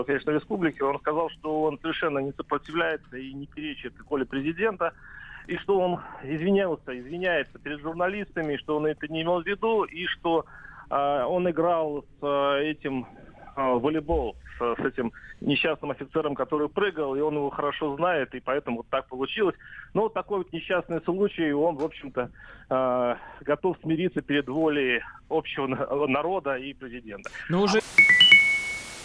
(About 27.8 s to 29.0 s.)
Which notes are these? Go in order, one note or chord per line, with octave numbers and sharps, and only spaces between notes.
C#7
B6
F#7
C#7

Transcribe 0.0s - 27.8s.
конечно, республике, он сказал, что он совершенно не сопротивляется и не перечит Коле президента, и что он извинялся, извиняется перед журналистами, что он это не имел в виду, и что он играл с э, этим а, волейбол с, с этим несчастным офицером, который прыгал, и он его хорошо знает, и поэтому вот так получилось. Но вот такой вот несчастный случай, он, в общем-то, э, готов смириться перед волей общего народа и президента. Ну, уже